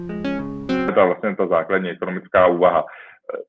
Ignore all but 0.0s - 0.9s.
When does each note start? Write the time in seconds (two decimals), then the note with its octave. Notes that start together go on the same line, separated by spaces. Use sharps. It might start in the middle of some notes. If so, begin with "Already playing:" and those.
Already playing: F3
0.09 G#3
0.24 C#4
0.39 C#3
0.69 F#3 C4